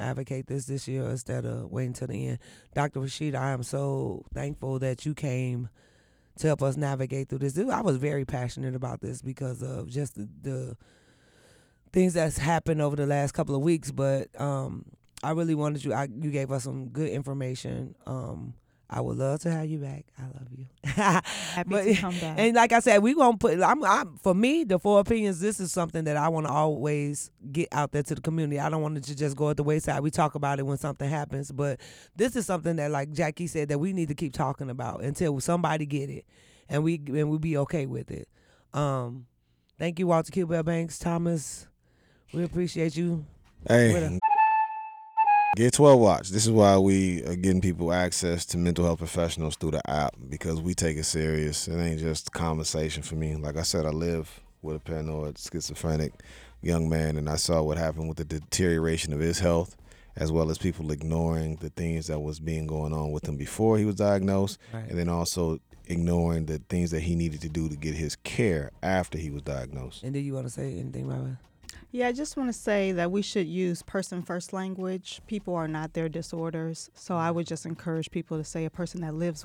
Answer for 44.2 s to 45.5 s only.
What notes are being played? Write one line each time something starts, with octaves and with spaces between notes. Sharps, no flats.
A5
G#5
A5
A5
G#5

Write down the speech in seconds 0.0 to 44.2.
to advocate this this year instead of waiting till the end. Dr. Rashid, I am so thankful that you came to help us navigate through this. I was very passionate about this because of just the, the things that's happened over the last couple of weeks. But um, I really wanted you. I, you gave us some good information. Um, I would love to have you back. I love you. Happy to come back. And like I said, we gonna put. I'm, I'm for me the four opinions. This is something that I want to always get out there to the community. I don't want it to just go at the wayside. We talk about it when something happens, but this is something that, like Jackie said, that we need to keep talking about until somebody get it, and we and we be okay with it. Um, thank you, Walter Q. Bell Banks, Thomas. We appreciate you. Hey,